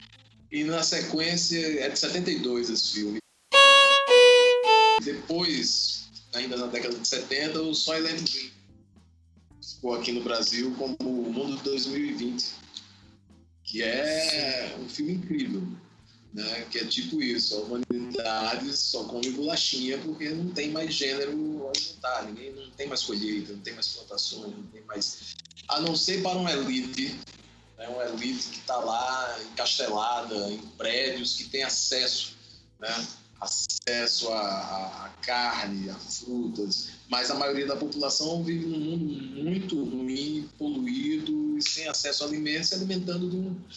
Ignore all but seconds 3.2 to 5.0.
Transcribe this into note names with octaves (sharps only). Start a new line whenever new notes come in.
C#5
B4
A4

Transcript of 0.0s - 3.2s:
E na sequência, é de 72 esse filme.